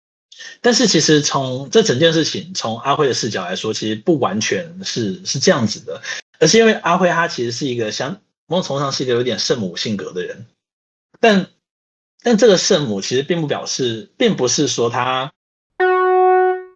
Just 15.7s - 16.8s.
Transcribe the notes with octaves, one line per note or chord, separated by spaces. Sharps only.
F#4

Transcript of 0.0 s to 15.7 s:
但是其实从这整件事情，从阿辉的视角来说，其实不完全是是这样子的，而是因为阿辉他其实是一个像某种程度上是一个有点圣母性格的人，但但这个圣母其实并不表示，并不是说他